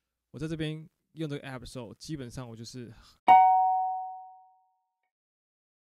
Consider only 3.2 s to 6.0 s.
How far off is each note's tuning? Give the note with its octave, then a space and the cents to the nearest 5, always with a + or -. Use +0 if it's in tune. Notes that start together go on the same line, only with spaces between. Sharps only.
F#5 +20 A#5 +0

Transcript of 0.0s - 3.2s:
我在这边用这个 App 的时候，基本上我就是